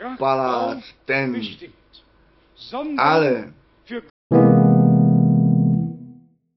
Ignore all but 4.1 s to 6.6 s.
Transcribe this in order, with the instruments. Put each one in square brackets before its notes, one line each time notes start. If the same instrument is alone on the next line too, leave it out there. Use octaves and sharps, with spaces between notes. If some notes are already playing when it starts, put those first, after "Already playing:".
[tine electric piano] C3 E3 G#3 A#3 B3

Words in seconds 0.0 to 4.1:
palác ten, ale